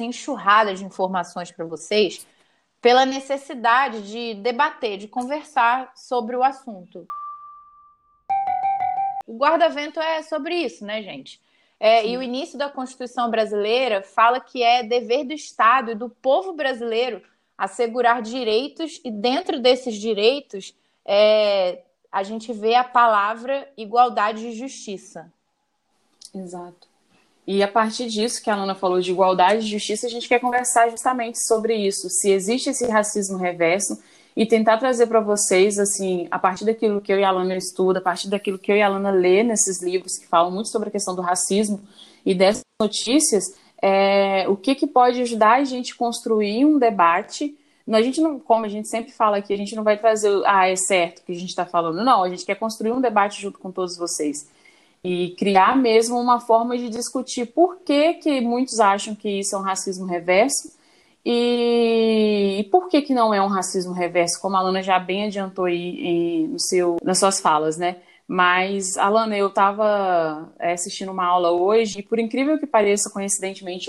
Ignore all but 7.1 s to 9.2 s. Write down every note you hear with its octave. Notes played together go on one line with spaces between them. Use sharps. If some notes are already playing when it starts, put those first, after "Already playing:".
Already playing: D6
G5
F#5
G5
F#5
G5